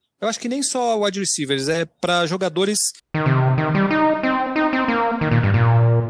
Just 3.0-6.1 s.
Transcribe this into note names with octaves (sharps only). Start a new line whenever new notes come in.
D#3
C3
D#3
G3
D#4
C4
D#4
C4
A#3
D#3
A#2
G2
A#2